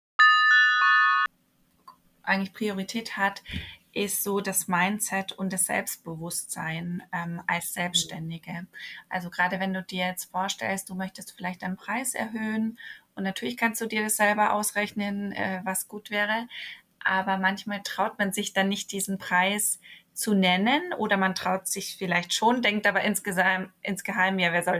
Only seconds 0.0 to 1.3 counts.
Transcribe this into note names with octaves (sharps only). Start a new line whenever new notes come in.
D#6 A6
F#6
C#6